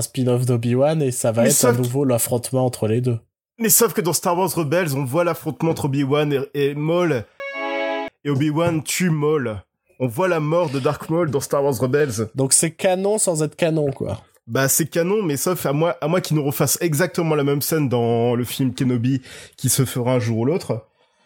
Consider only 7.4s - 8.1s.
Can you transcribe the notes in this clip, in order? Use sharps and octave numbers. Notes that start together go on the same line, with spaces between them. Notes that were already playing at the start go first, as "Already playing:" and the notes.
Already playing: C#5
C#4 E4 G#4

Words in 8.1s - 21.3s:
et Obi-Wan tue Maul. On voit la mort de Dark Maul dans Star Wars Rebels. donc c'est canon sans être canon quoi Bah c'est canon, mais sauf à moi, à moi qui nous refasse exactement la même scène dans le film Kenobi, qui se fera un jour ou l'autre.